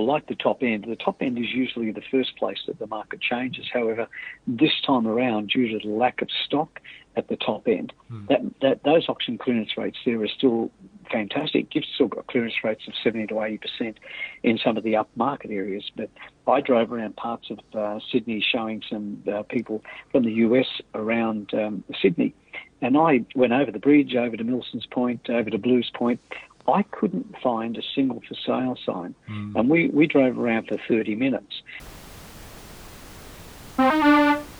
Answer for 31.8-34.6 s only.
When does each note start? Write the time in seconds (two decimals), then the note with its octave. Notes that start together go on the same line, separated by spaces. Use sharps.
33.78 C4
33.90 D#4
34.02 D4